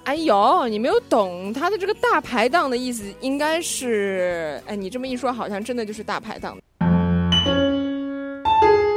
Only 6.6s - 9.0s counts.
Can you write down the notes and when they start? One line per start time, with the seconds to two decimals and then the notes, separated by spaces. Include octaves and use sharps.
6.81 F2
7.32 F#7
7.46 C#4
8.45 A5
8.62 G#4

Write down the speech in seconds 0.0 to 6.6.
哎呦，你没有懂他的这个大排档的意思，应该是，哎，你这么一说，好像真的就是大排档。